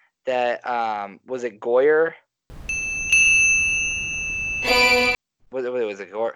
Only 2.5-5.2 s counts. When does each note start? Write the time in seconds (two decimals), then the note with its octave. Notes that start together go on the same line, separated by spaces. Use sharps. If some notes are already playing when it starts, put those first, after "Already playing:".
2.69 E7
3.10 E7 F7
4.65 B3 D7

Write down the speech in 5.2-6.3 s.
Was it was it Goyer?